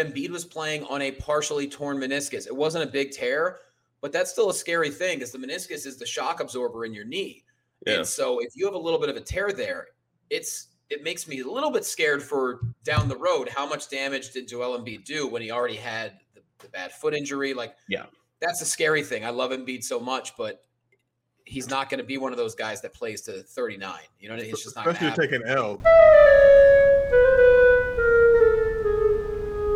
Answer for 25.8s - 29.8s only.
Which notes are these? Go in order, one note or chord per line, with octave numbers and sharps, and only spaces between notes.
E5
D#5
D5
C#5
B4
C5
B4
A#4
A#4
A4
G#4
A4
G#4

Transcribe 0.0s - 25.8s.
Embiid was playing on a partially torn meniscus. It wasn't a big tear, but that's still a scary thing because the meniscus is the shock absorber in your knee. Yeah. And so if you have a little bit of a tear there, it's it makes me a little bit scared for down the road. How much damage did Joel Embiid do when he already had the, the bad foot injury? Like, yeah, that's a scary thing. I love Embiid so much, but he's not going to be one of those guys that plays to 39. You know, it's just not. Especially take an L.